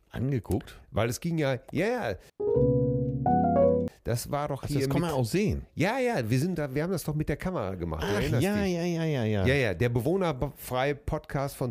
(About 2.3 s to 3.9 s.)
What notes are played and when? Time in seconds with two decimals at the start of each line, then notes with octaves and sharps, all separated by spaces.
2.40 G#4
2.47 A#4
2.54 C#2 B2 A#3 C#4 B4
3.26 F#2 F3 G#3 B3 F#5
3.44 F5
3.56 C#5
3.62 B4